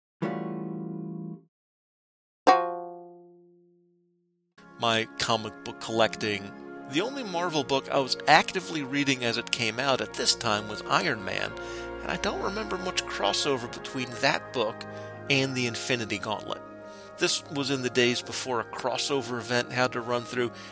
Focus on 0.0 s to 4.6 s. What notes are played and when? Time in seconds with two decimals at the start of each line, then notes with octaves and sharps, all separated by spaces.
0.22 E3 G3 A3 C#4 F4 F#4
2.47 F3 F#4